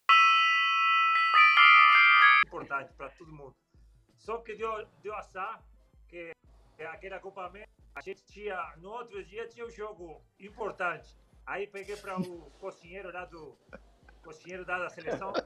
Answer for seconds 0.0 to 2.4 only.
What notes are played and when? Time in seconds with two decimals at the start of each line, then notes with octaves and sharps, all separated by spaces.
0.09 C#6 E6 B6 D#7 F7
1.15 B6
1.34 D#6 A6 B6 D7
1.57 D6 E6 F6 A6 C7 G7
1.93 G6 C7
2.22 G#6 C#7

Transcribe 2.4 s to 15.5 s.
importante para todo mundo. Só que deu, deu azar que aquela Copa América, a gente tinha, no outro dia tinha um jogo importante. Aí peguei para o cozinheiro lá do cozinheiro lá da seleção,